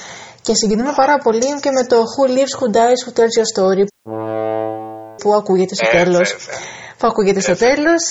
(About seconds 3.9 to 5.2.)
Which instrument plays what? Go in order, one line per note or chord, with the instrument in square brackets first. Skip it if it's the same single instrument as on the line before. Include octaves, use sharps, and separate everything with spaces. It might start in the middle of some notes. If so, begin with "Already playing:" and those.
[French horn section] A2